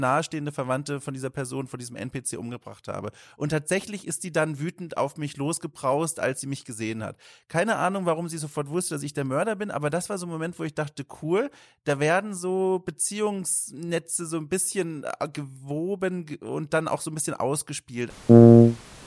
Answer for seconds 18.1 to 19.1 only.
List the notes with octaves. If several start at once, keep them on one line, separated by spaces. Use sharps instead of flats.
A#2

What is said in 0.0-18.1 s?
nahestehende Verwandte von dieser Person, von diesem NPC umgebracht habe. Und tatsächlich ist die dann wütend auf mich losgebraust, als sie mich gesehen hat. Keine Ahnung, warum sie sofort wusste, dass ich der Mörder bin, aber das war so ein Moment, wo ich dachte, cool, da werden so Beziehungsnetze so ein bisschen äh, gewoben und dann auch so ein bisschen ausgespielt.